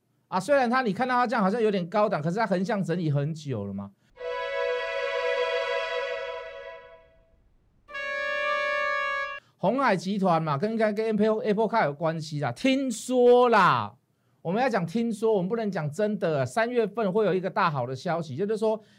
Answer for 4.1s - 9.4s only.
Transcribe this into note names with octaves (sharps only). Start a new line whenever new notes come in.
B4 C#5 E5
C#5 D5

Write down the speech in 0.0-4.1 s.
啊，虽然它你看到它这样好像有点高档，可是它横向整理很久了嘛。